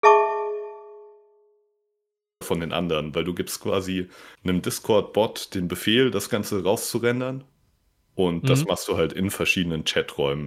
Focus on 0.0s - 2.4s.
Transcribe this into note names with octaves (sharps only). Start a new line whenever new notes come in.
G#4 D#5 E5 A5 C#6 D6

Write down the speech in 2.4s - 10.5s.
von den anderen, weil du gibst quasi einem Discord-Bot den Befehl, das Ganze rauszurendern. Und das Mhm. machst du halt in verschiedenen Chaträumen